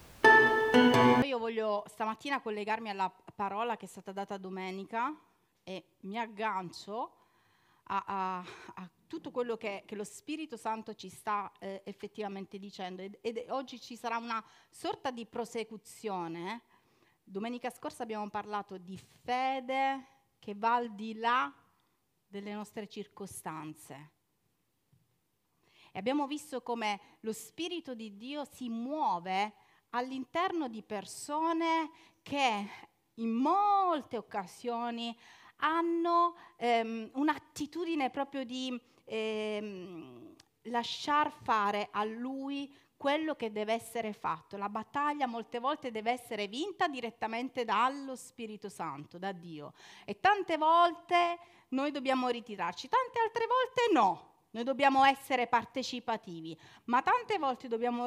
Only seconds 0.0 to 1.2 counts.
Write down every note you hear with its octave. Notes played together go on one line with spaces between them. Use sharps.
A4
B3
B2